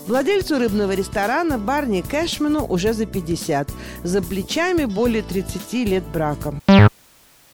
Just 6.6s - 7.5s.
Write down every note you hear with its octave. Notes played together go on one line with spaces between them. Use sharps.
G3
G#2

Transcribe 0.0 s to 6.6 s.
Владельцу рыбного ресторана Барни Кэшману уже за 50. За плечами более 30 лет брака.